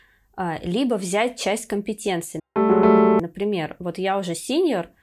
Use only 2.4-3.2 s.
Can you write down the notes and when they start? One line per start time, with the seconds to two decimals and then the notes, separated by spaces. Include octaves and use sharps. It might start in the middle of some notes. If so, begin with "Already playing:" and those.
2.56 G3 A3
2.69 F#3 G#3
2.83 G3 A3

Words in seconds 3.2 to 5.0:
Например, вот я уже синьор,